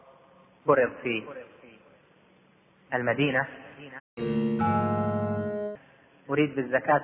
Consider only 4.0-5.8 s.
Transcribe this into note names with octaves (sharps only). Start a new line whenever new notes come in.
D2 A#2
G#2 F3 G#3 G#5 E6 F#6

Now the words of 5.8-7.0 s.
أريد بالزكاة